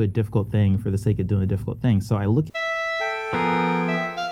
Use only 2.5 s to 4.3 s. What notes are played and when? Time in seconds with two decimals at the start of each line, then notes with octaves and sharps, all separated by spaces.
2.55 E5
3.00 A4 G5
3.33 F3 B3 G#4 A#4
3.88 E5
4.17 F5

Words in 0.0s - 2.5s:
do a difficult thing for the sake of doing a difficult thing so i look